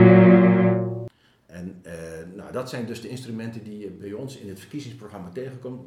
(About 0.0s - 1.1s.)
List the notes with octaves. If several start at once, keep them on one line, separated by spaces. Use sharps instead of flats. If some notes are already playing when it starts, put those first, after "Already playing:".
Already playing: A#2 F#3